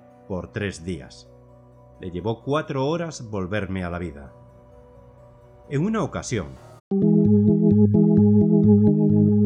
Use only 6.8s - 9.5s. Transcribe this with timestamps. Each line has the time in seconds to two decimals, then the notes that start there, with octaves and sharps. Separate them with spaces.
6.91 G3
7.02 E3 G#3
7.25 G#2
7.48 E3
7.71 G#2
7.94 E3 G#3
8.17 G#2
8.41 E3
8.64 G#2
8.87 D#3
9.09 G#2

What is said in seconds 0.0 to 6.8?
por tres días. Le llevó cuatro horas volverme a la vida. En una ocasión,